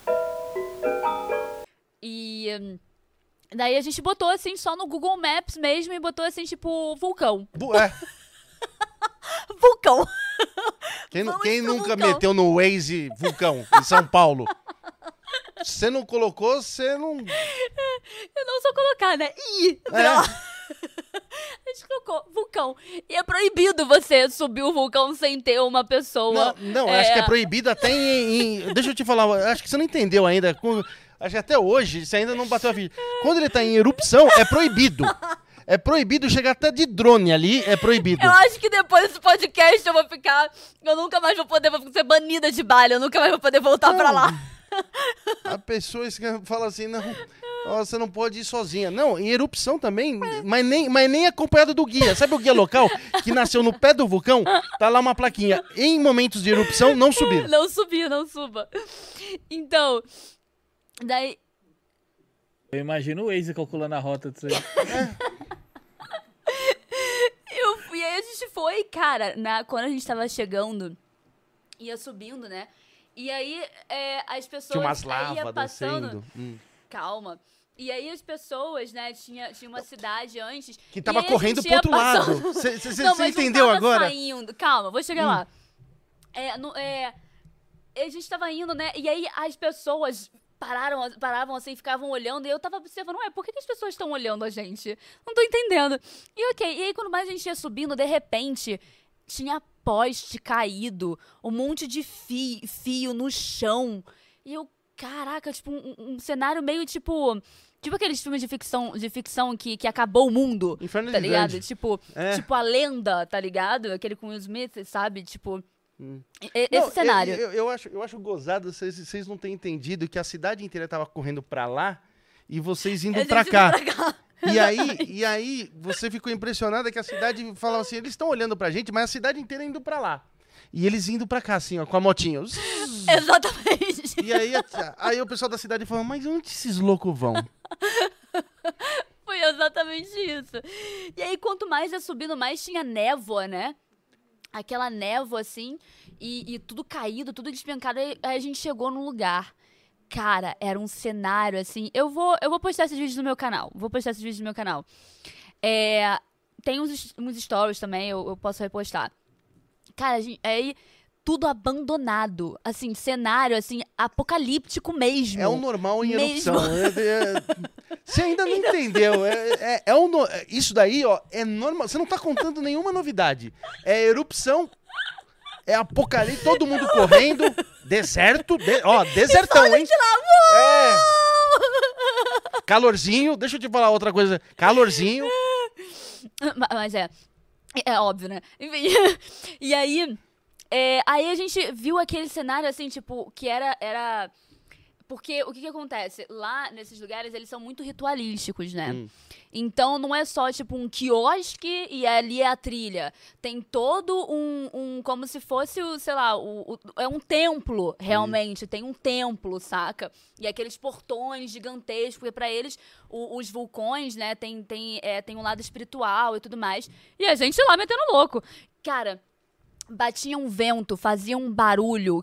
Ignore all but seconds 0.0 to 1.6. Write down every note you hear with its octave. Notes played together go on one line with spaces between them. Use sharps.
B4 D#5 E5 B5
F#4
C#4 A4 B4 D#5
G#5 A#5 D#6 E6
A4 B4 D5 C#6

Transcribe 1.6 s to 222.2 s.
E daí a gente botou, assim, só no Google Maps mesmo e botou, assim, tipo, vulcão. É. vulcão. Quem, quem nunca vulcão. meteu no Waze vulcão em São Paulo? Você não colocou, você não. Eu não sou colocar, né? Ih, é. A gente colocou vulcão. E é proibido você subir o vulcão sem ter uma pessoa. Não, não é... acho que é proibido até em, em, Deixa eu te falar, acho que você não entendeu ainda. Acho que até hoje você ainda não bateu a vida. Quando ele tá em erupção, é proibido. É proibido chegar até de drone ali, é proibido. Eu acho que depois desse podcast eu vou ficar. Eu nunca mais vou poder vou ser banida de baile, eu nunca mais vou poder voltar não. pra lá. A pessoa fala assim, não, você não pode ir sozinha. Não, em erupção também, mas nem, mas nem acompanhado do guia. Sabe o guia local que nasceu no pé do vulcão? Tá lá uma plaquinha. Em momentos de erupção, não subir. Não subir, não suba. Então, daí... Eu imagino o Waze calculando a rota disso aí. É. Eu fui, aí a gente foi, cara, na, quando a gente tava chegando, ia subindo, né? E aí é, as pessoas. Tinha umas lavas passando. Hum. Calma. E aí as pessoas, né, tinha, tinha uma cidade antes. Que tava correndo pro outro passando... lado. Você entendeu agora? Saindo. Calma, vou chegar hum. lá. É, no, é, a gente tava indo, né? E aí as pessoas pararam, paravam assim, ficavam olhando, e eu tava observando, ué, por que, que as pessoas estão olhando a gente? Não tô entendendo. E ok, e aí quando mais a gente ia subindo, de repente, tinha poste caído, um monte de fio, fio no chão. E eu, caraca, tipo, um, um cenário meio tipo. Tipo aqueles filmes de ficção, de ficção que, que acabou o mundo. Inferno tá ligado? Grande. Tipo, é. tipo a lenda, tá ligado? Aquele com o Smith, sabe? Tipo. Hum. Esse não, cenário. Eu, eu, eu, acho, eu acho gozado, vocês, vocês não têm entendido que a cidade inteira tava correndo pra lá e vocês indo pra cá. pra cá. E aí, e aí você ficou impressionada que a cidade falava assim, eles estão olhando pra gente, mas a cidade inteira indo pra lá. E eles indo pra cá, assim, ó, com a motinha. Exatamente. E aí, aí o pessoal da cidade falou, mas onde esses loucos vão? Foi exatamente isso. E aí, quanto mais ia subindo, mais tinha névoa, né? Aquela névoa, assim, e, e tudo caído, tudo despencado. Aí a gente chegou num lugar Cara, era um cenário assim. Eu vou, eu vou postar esses vídeos no meu canal. Vou postar esses vídeos no meu canal. É, tem uns, uns stories também, eu, eu posso repostar. Cara, gente, aí tudo abandonado. Assim, cenário, assim, apocalíptico mesmo. É o normal em mesmo. erupção. É, é, você ainda não então... entendeu. É, é, é o no... Isso daí, ó, é normal. Você não tá contando nenhuma novidade. É erupção é apocalipse, todo mundo correndo, deserto, de, ó, desertão, hein? De lá, é. Calorzinho, deixa eu te falar outra coisa. Calorzinho. Mas é, é óbvio, né? Enfim, e aí, é, aí a gente viu aquele cenário assim, tipo, que era, era porque o que, que acontece? Lá, nesses lugares, eles são muito ritualísticos, né? Hum. Então, não é só, tipo, um quiosque e ali é a trilha. Tem todo um... um como se fosse, o, sei lá, o, o é um templo, realmente. Hum. Tem um templo, saca? E aqueles portões gigantescos, porque pra eles, os vulcões, né, tem, tem, é, tem um lado espiritual e tudo mais. E a gente lá metendo louco. Cara batia um vento, fazia um barulho